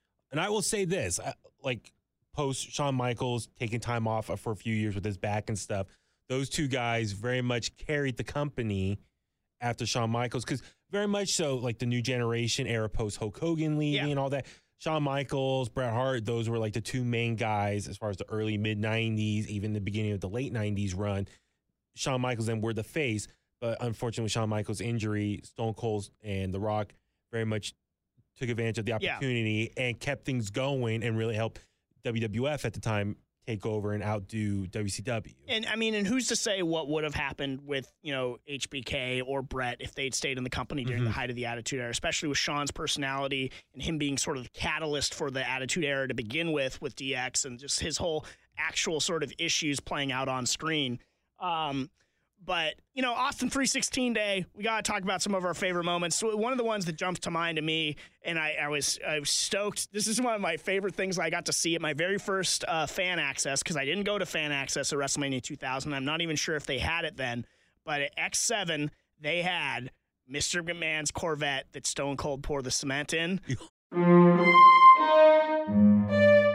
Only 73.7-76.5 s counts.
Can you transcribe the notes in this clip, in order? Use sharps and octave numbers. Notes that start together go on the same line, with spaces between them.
F3
C6
D#4
G#2
D5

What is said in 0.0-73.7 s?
And I will say this, like post Shawn Michaels taking time off for a few years with his back and stuff, those two guys very much carried the company after Shawn Michaels because very much so like the new generation era post Hulk Hogan leaving Yeah. and all that. Shawn Michaels, Bret Hart, those were like the two main guys as far as the early mid '90s, even the beginning of the late '90s run. Shawn Michaels then were the face, but unfortunately, Shawn Michaels' injury, Stone Cold and The Rock very much took advantage of the Yeah. opportunity and kept things going and really helped WWF at the time take over and outdo WCW. And I mean, and who's to say what would have happened with you know HBK or Bret if they'd stayed in the company during the height of the Attitude Era, especially with Shawn's personality and him being sort of the catalyst for the Attitude Era to begin with, with DX and just his whole actual sort of issues playing out on screen. Um, but you know, Austin 316 Day, we got to talk about some of our favorite moments. So one of the ones that jumps to mind to me, and I, I was I was stoked. This is one of my favorite things I got to see at my very first uh, fan access because I didn't go to fan access at WrestleMania 2000. I'm not even sure if they had it then, but at X7 they had Mr. McMahon's Corvette that Stone Cold poured the cement in.